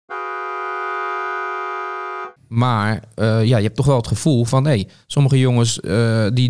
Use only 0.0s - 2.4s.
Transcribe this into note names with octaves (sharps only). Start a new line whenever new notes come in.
F#4 G#4 B4 F5 G5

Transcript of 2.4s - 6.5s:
Maar eh, ja, je hebt toch wel het gevoel van, hé, sommige jongens eh, die